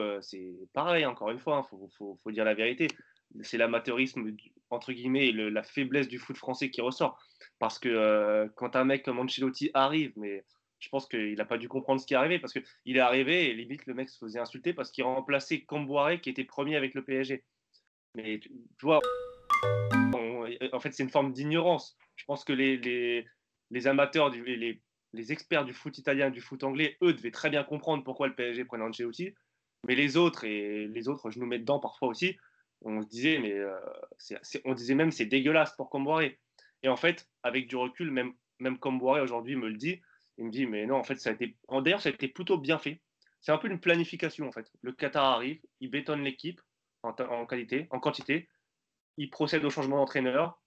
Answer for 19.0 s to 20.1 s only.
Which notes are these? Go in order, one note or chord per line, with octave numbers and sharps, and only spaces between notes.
B4 D#6
C#6 D6 C7
A2 B4 D5
A3 C4 D#6 G6 D7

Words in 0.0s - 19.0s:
euh, c'est pareil, encore une fois, il hein, faut, faut, dire la vérité. C'est l'amateurisme, entre guillemets, et la faiblesse du foot français qui ressort. Parce que euh, quand un mec comme Ancelotti arrive, mais je pense qu'il n'a pas dû comprendre ce qui est arrivé parce qu'il est arrivé et limite le mec se faisait insulter parce qu'il remplaçait Camboire qui était premier avec le PSG. Mais tu vois,